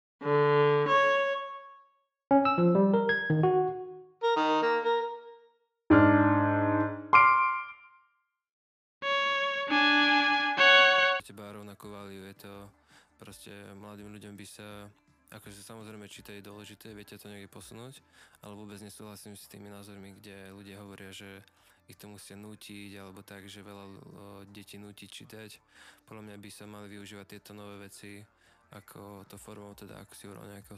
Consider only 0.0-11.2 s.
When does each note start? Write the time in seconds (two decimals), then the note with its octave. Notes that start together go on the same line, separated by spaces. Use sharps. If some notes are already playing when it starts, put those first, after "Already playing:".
0.22 D3
0.87 C#5
2.31 C#4
2.45 E6
2.58 F3
2.75 G3
2.94 A#4
3.09 G#6
3.30 D#3
3.43 F#4
4.23 A#4
4.37 D#3
4.62 A#3
4.85 A#4
5.90 G#2 D4 F6
7.13 C6 D6 F6 D7
9.04 C#5
9.68 D4 G#5
10.57 C#5 F#5